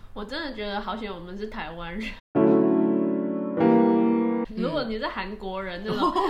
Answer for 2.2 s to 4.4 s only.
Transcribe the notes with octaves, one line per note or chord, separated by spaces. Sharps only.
D3 F#3 A3 C#4 E4
E3 G3 A#3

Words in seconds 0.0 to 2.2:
我真的觉得好险，我们是台湾人。